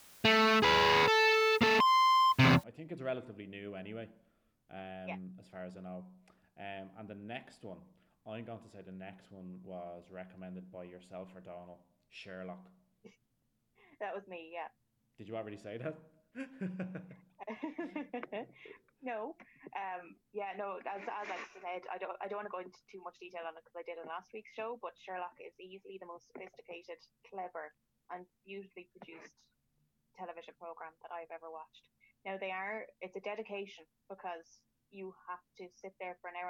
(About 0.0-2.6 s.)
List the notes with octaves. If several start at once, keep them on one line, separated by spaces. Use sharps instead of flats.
A3
G#4 B4
A4
A#3 A4
C6
E2 C3